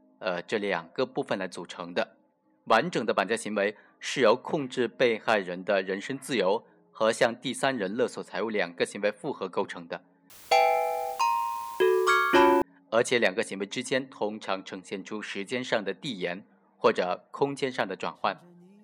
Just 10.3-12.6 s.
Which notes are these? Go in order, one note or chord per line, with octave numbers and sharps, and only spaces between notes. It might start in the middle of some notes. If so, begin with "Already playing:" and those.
B4 E5 G5 G#5 D7
A#5 C6
F#4 A4
C#6 D6 F6 G#6 C#7
C#4 F4 F#4 C#5 A5 B5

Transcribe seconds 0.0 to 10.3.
呃，这两个部分来组成的。完整的绑架行为是由控制被害人的人身自由。和向第三人勒索财物两个行为复合构成的，